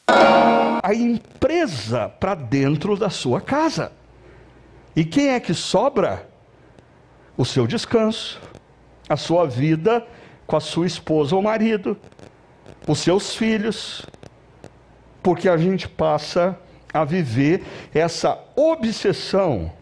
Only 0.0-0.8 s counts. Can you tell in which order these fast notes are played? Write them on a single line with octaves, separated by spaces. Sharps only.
B3 C#4 D#3 A#3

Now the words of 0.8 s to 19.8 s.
a empresa para dentro da sua casa. E quem é que sobra? O seu descanso, a sua vida com a sua esposa ou marido, os seus filhos porque a gente passa a viver essa obsessão